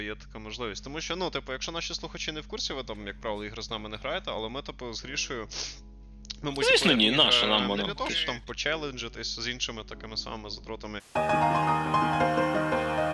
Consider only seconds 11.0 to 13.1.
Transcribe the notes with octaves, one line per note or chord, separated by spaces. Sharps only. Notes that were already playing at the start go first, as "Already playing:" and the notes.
D#2 D#5 G#5
D#3 D#5 G#5
F5 A#5
D#3 G#5 C6
D#2 A#5 D#6
D#2
G#5 C6
D#3
G#5
D#2 C5 F5
D#3 C5
D#3 D#5
D#2 C5
D#5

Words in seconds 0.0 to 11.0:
є така можливість. Тому що, ну, типу, якщо наші слухачі не в курсі, ви там, як правило, ігри з нами не граєте, але ми, типу, з Грішою Ну, Звісно, ні, наша нам воно. Для того, щоб там почеленджитись з іншими такими самими задротами,